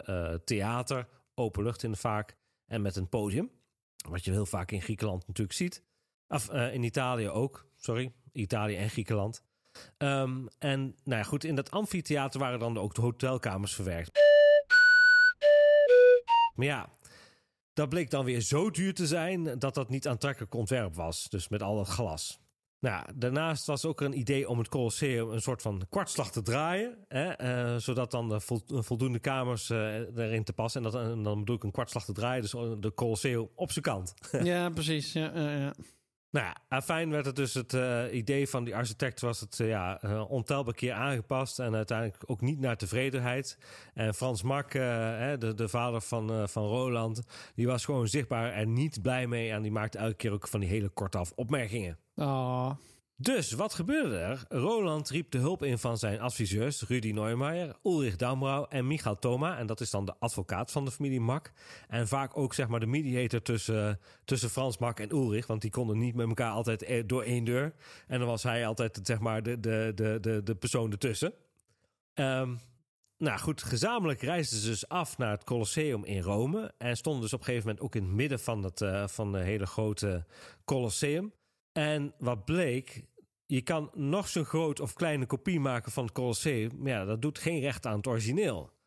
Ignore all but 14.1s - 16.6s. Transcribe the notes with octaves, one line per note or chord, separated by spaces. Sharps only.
D5
F#6
D5
B4
A#5